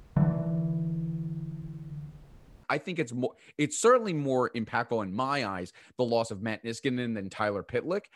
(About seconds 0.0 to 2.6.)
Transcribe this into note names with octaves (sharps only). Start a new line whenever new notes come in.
D3 E3